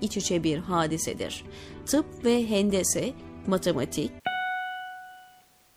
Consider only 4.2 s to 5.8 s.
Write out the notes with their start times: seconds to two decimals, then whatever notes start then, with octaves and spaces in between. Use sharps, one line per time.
4.26 F#5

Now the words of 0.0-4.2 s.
iç içe bir hadisedir. Tıp ve hendese, matematik,